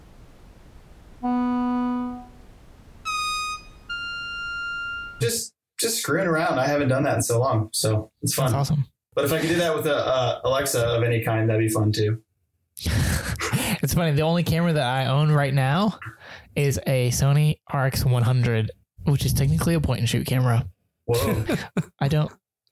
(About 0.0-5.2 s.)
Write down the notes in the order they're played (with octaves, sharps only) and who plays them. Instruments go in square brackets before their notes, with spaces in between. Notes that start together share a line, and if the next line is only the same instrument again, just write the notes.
[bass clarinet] B3
[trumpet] D#6
[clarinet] F6